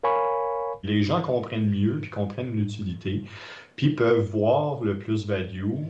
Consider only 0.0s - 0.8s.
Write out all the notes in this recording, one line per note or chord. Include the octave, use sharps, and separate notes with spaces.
A#4 C#5 F5 G#5 B5 C#6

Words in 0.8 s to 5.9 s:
Les gens comprennent mieux puis comprennent l'utilité puis peuvent voir le plus-value